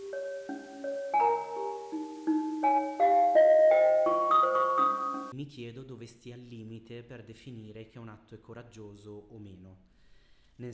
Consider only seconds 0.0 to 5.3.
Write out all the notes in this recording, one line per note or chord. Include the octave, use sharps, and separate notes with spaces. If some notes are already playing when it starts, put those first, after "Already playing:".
Already playing: G4
C#5
C#4
C#5
G#5
A#4 A#5
G4
D#4
D#4
C#5 G#5
G4 F5
F4 D#5
C5 G5
F4 C#6
D#6
C5
C#6
C#4 D#6
C#4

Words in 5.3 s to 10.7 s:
mi chiedo dove stia il limite per definire che un atto è coraggioso o meno. Nel